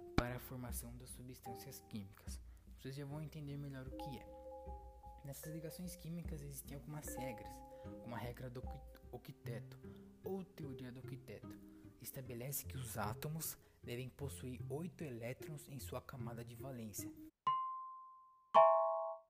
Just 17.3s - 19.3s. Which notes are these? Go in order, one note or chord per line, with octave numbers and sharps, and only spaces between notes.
C6
E5 G#5 A#5 C6 C#6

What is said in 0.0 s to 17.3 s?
para a formação das substâncias químicas. Vocês já vão entender melhor o que é. Nessas ligações químicas existem algumas regras, como a regra do octeto ou teoria do octeto. Estabelece que os átomos devem possuir oito elétrons em sua camada de valência.